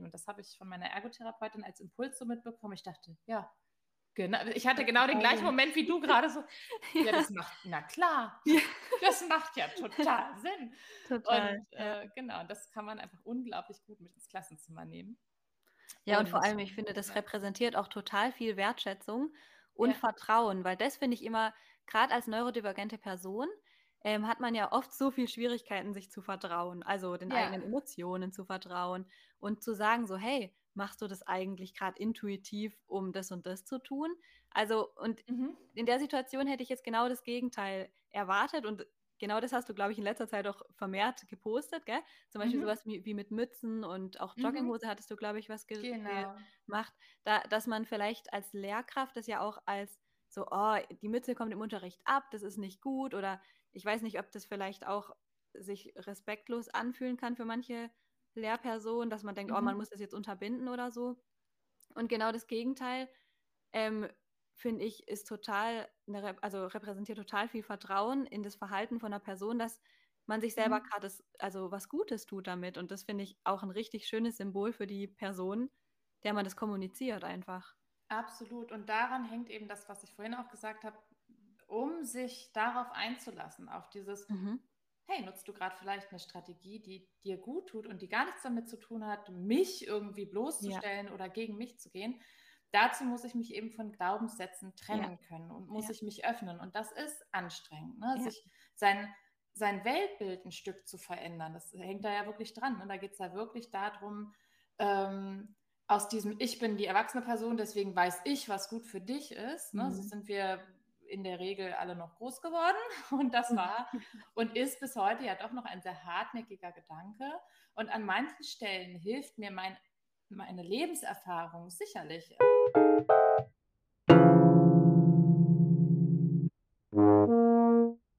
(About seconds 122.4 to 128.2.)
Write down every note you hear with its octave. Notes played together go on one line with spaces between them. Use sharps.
G#4 B4
D#4 G#4 A4 F5
A4 C5 D#5 E5 F#5 G5
C#3 E3 F3
G#2
A#3